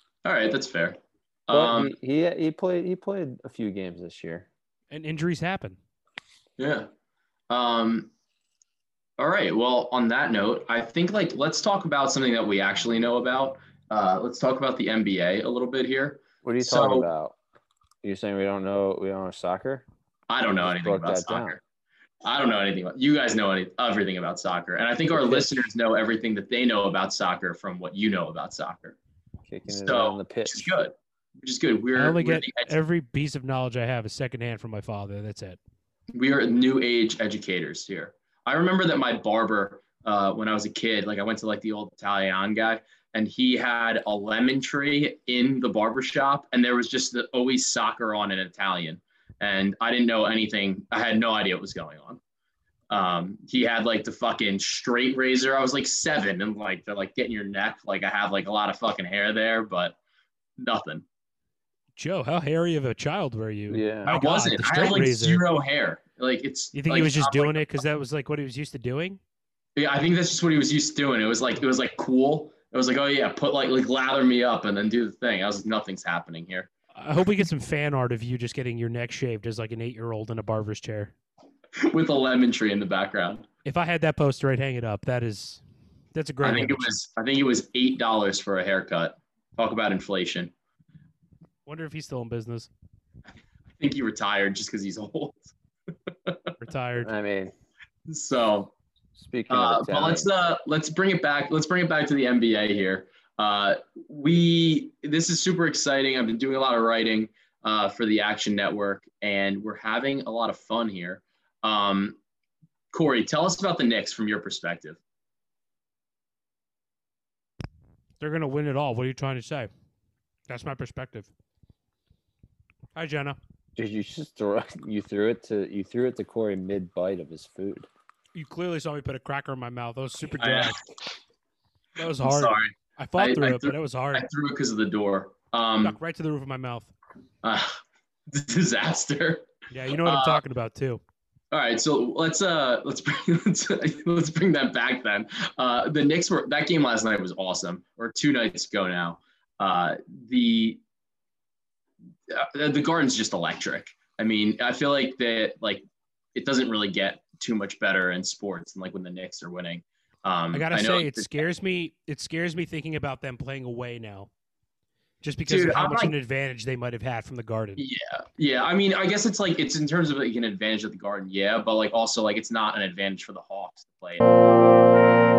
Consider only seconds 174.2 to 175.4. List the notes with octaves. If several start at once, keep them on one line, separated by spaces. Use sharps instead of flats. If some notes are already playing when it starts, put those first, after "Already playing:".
Already playing: A#2 F3 C4
G4
A#4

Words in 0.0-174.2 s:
All right, that's fair. Um, he, he he played he played a few games this year. And injuries happen. Yeah. Um, all right. Well, on that note, I think like let's talk about something that we actually know about. Uh, let's talk about the NBA a little bit here. What are you So- talking about? You're saying we don't know we don't know soccer? I don't know anything about that down. Soccer. I don't know anything about. You guys know any, everything about soccer, and I think our listeners know everything that they know about soccer from what you know about soccer, Kicking it So, on the which is pitch. good. Which is good. We're I only we're get every piece of knowledge I have is secondhand from my father. That's it. we are new age educators here. I remember that my barber, uh, when I was a kid, like I went to like the old Italian guy, and he had a lemon tree in the barber shop, and there was just the, always soccer on in Italian, and I didn't know anything. I had no idea what was going on. Um, he had like the fucking straight razor. I was like seven, and like they're like getting your neck. Like I have like a lot of fucking hair there, but nothing. Joe, how hairy of a child were you? Yeah. My I God, wasn't. the I had like razor. zero hair. Like it's. You think like, he was just I'm, like, doing it because that was like what he was used to doing? Yeah, I think that's just what he was used to doing. It was like it was like cool. It was like, oh yeah, put like like lather me up and then do the thing. I was like, nothing's happening here. I hope we get some fan art of you just getting your neck shaved as like an eight year old in a barber's chair. With a lemon tree in the background. If I had that poster, I'd hang it up. That is, that's a great. I think it was I think it was eight dollars for a haircut. Talk about inflation. Wonder if he's still in business. I think he retired just because he's old. Retired. I mean, So speaking Uh, of but let's uh, let's bring it back. Let's bring it back to the NBA here. Uh, we this is super exciting. I've been doing a lot of writing uh, for the Action Network, and we're having a lot of fun here. Um, Corey, tell us about the Knicks from your perspective. They're gonna win it all. What are you trying to say? That's my perspective. Hi, Jenna. Did you just throw you threw it to you threw it to Corey mid bite of his food? You clearly saw me put a cracker in my mouth. That was super I dry. That was I'm hard. sorry, I fought I- through I it, threw- but it was hard. I threw it because of the door. Um, Stuck right to the roof of my mouth. uh, disaster. Yeah, you know what Uh, I'm talking about too. All right, so let's uh let's bring let's, let's bring that back then. Uh, the Knicks were that game last night was awesome, or two nights ago now. Uh, the uh, the Garden's just electric. I mean, I feel like that like it doesn't really get too much better in sports than like when the Knicks are winning. Um, I gotta know say, it scares me. It scares me thinking about them playing away now, just because Dude, of how I'm much like- an advantage they might have had from the Garden. Yeah, yeah. I mean, I guess it's like it's in terms of like an advantage of the Garden, yeah, but like also like it's not an advantage for the Hawks to play